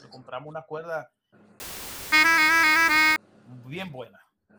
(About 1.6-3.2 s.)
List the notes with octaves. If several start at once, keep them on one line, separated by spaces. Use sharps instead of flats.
D#4
E4
D#4
E4
D#4
E4
D#4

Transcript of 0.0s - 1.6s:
Le compramos una cuerda